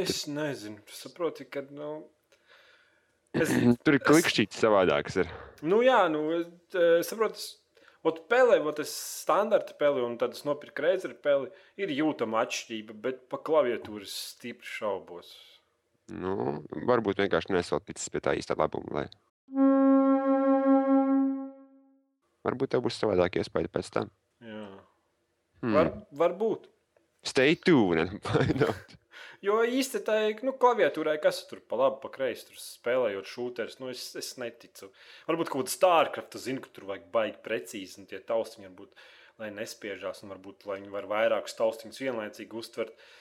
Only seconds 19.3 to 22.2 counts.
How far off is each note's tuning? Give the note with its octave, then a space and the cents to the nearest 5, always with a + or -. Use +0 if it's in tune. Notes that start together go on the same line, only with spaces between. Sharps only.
C#4 -45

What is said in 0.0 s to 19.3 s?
Es nezinu. Tu saproti, ka. Nu, es, Tur, ir klikšķītis savādāks. Ir. nu jā, nu, saprotu. Ot, peli, ot, es standarta peli un tad es nopirku reizeri peli, ir jūtama atšķirība, bet pa klaviatūras stipri šaubos. Nu, varbūt vienkārši nesot ticis pie tā īsta labuma, lai